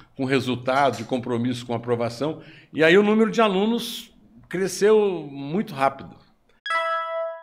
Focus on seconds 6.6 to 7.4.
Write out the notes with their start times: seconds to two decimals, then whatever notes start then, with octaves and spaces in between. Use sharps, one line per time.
6.66 G#6
6.70 E5
6.75 B5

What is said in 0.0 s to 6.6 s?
com resultado, de compromisso com aprovação. E aí o número de alunos cresceu muito rápido.